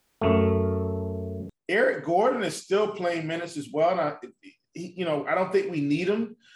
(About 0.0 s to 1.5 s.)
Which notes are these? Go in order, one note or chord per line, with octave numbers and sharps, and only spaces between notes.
F#2 A3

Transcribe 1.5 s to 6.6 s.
Eric Gordon is still playing minutes as well. And I, he, you know, I don't think we need him,